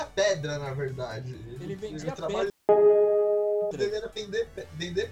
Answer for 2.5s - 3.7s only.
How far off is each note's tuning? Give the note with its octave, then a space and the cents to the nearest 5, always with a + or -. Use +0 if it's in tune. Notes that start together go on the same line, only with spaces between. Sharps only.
G#4 +0 D#5 +0 G#5 +0